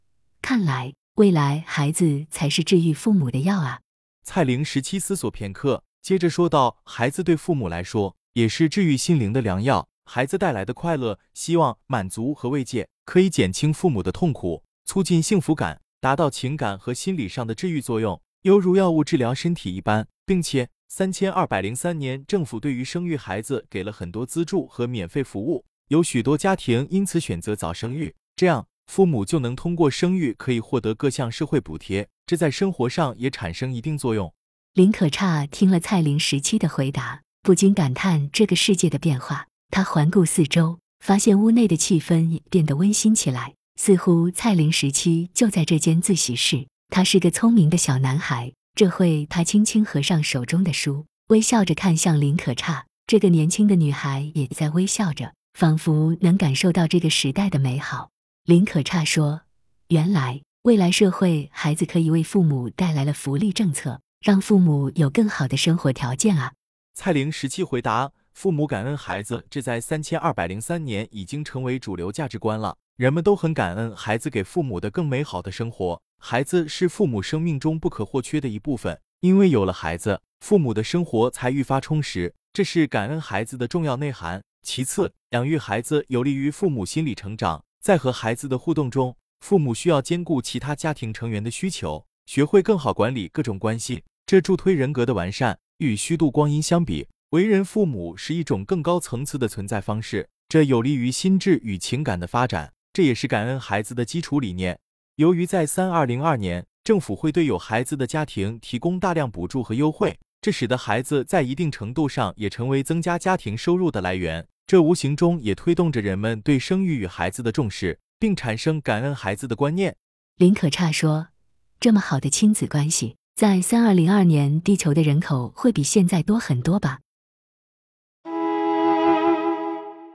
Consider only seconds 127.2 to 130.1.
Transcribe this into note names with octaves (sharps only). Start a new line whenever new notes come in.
E4 G#4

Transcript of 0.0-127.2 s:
看来未来孩子才是治愈父母的药啊！”蔡玲十七思索片刻。接着说道：“孩子对父母来说也是治愈心灵的良药。孩子带来的快乐、希望、满足和慰藉，可以减轻父母的痛苦，促进幸福感，达到情感和心理上的治愈作用，犹如药物治疗身体一般。并且，三千二百零三年，政府对于生育孩子给了很多资助和免费服务，有许多家庭因此选择早生育，这样父母就能通过生育可以获得各项社会补贴，这在生活上也产生一定作用。”林可差听了蔡玲时期的回答，不禁感叹这个世界的变化。他环顾四周，发现屋内的气氛也变得温馨起来，似乎蔡玲时期就在这间自习室。他是个聪明的小男孩。这会，他轻轻合上手中的书，微笑着看向林可差。这个年轻的女孩也在微笑着，仿佛能感受到这个时代的美好。林可差说：“原来，未来社会，孩子可以为父母带来了福利政策。”让父母有更好的生活条件啊！蔡玲十七回答：父母感恩孩子，这在三千二百零三年已经成为主流价值观了。人们都很感恩孩子给父母的更美好的生活。孩子是父母生命中不可或缺的一部分，因为有了孩子，父母的生活才愈发充实。这是感恩孩子的重要内涵。其次，养育孩子有利于父母心理成长。在和孩子的互动中，父母需要兼顾其他家庭成员的需求，学会更好管理各种关系。这助推人格的完善。与虚度光阴相比，为人父母是一种更高层次的存在方式，这有利于心智与情感的发展。这也是感恩孩子的基础理念。由于在三二零二年，政府会对有孩子的家庭提供大量补助和优惠，这使得孩子在一定程度上也成为增加家庭收入的来源。这无形中也推动着人们对生育与孩子的重视，并产生感恩孩子的观念。林可差说：“这么好的亲子关系。”在三二零二年，地球的人口会比现在多很多吧？